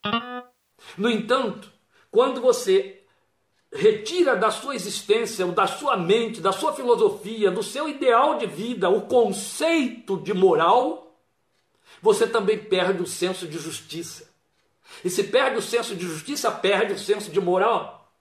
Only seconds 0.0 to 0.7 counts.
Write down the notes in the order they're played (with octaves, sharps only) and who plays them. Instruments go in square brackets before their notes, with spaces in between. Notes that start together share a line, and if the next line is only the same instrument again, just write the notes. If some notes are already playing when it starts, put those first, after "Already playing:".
[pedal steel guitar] G#3
A#3
B3